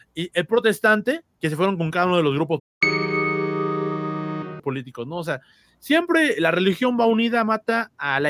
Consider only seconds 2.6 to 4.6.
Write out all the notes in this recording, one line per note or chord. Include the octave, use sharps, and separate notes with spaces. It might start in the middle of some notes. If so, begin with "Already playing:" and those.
D#3 F#3 D#4 G4 G#4 C#7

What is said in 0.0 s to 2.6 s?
y el protestante que se fueron con cada uno de los grupos